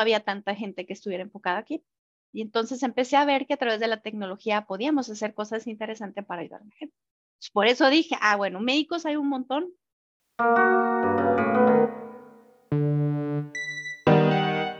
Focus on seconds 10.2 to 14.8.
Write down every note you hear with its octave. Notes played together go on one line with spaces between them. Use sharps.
A#3
F#4
G2
C#3
A2
B3
D#3
D3
B6
D#3 G3 B3
F#5